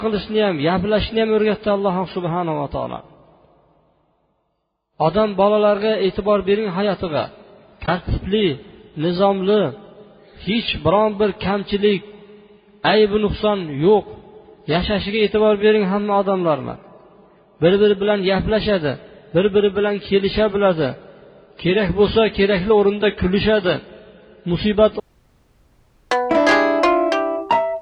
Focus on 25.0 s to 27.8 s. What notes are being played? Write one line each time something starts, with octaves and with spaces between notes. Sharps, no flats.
B3
D4 E4
G#3 G4 G#4
F4
G4
E5 A#5